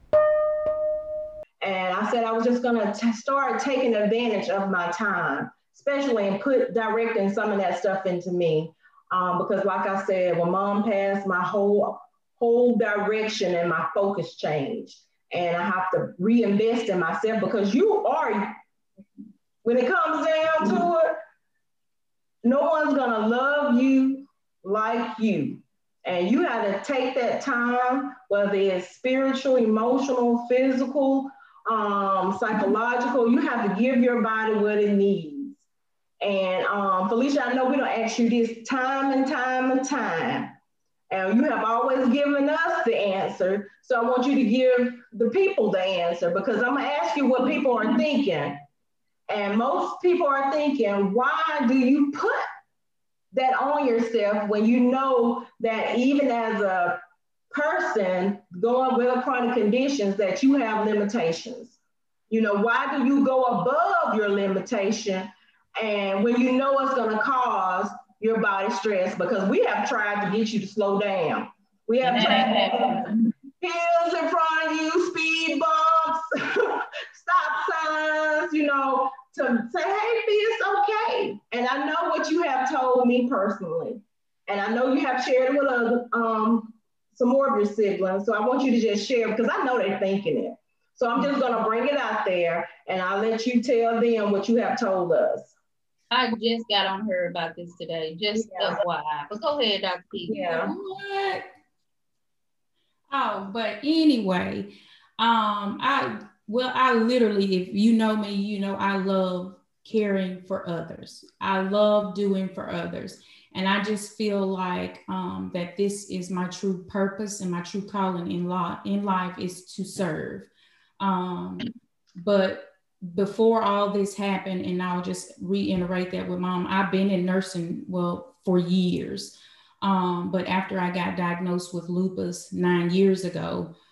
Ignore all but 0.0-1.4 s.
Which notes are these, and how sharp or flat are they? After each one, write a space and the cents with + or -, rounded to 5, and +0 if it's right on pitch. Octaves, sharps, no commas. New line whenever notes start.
D#5 -35
D#5 -25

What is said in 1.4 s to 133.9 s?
And I said I was just gonna start taking advantage of my time, especially and put directing some of that stuff into me um, because like I said, when mom passed, my whole whole direction and my focus changed. And I have to reinvest in myself because you are, when it comes down to it, no one's gonna love you like you. And you have to take that time, whether it's spiritual, emotional, physical, um, psychological, you have to give your body what it needs. And um, Felicia, I know we don't ask you this time and time and time. And you have always given us the answer. So I want you to give the people the answer because I'm gonna ask you what people are thinking. And most people are thinking, why do you put that on yourself when you know that even as a person going with chronic conditions that you have limitations? You know, why do you go above your limitation and when you know it's going to cause your body stress, because we have tried to get you to slow down. We have tried hills in front of you, speed bumps, stop signs, you know, to say, hey, B, it's okay. And I know what you have told me personally. And I know you have shared it with other, um, some more of your siblings. So I want you to just share because I know they're thinking it. So I'm just going to bring it out there and I'll let you tell them what you have told us. I just got on her about this today, just yeah. FYI. But go ahead, Dr. P. Yeah. What? Oh, but anyway, um, I well, I literally, if you know me, you know I love caring for others. I love doing for others. And I just feel like um, that this is my true purpose and my true calling in life in life is to serve. Um, but before all this happened, and I'll just reiterate that with mom, I've been in nursing, well, for years. Um, but after I got diagnosed with lupus nine years ago,